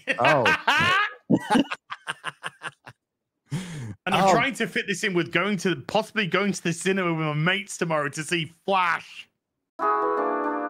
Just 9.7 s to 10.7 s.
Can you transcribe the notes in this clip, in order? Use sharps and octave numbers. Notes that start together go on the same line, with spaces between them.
E4 F#4 G#4 E5
E3
A#3 D4
D4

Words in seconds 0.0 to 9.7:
Oh. And I'm Oh. trying to fit this in with going to possibly going to the cinema with my mates tomorrow to see Flash